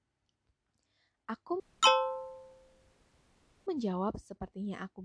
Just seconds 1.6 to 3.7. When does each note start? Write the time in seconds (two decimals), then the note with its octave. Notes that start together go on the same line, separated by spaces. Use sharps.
1.83 C5 A5 C6 E6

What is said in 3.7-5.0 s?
menjawab sepertinya aku